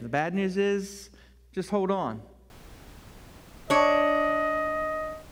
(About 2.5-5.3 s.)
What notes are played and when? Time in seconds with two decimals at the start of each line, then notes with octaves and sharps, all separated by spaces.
3.70 D4 C#5 D#5